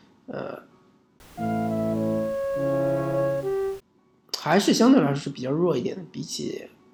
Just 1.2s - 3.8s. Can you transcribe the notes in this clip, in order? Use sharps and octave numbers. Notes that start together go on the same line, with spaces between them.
A2 E3 A3 C#4 E4 F5
E5
C#5
C#3 F3 C#4 E4
C#5
G4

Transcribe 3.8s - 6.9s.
还是相对来说是比较弱一点的，比起